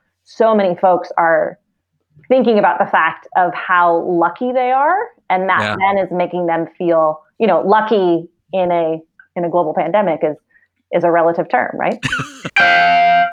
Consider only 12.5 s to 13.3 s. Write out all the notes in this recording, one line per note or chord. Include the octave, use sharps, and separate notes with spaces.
F5 G5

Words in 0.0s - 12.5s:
so many folks are thinking about the fact of how lucky they are, and that Yeah. then is making them feel, you know, lucky in a in a global pandemic is is a relative term, right?